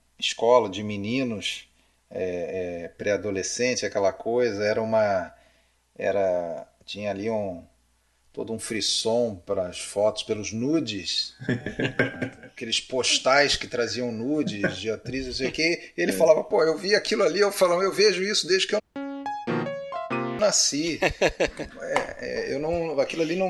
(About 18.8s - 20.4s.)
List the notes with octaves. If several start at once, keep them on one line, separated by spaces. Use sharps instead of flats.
C#4
G#5
B2 D#3 F3 A#3
C#5
E5 F5 C6
C3 A#3 F4 D6 D#7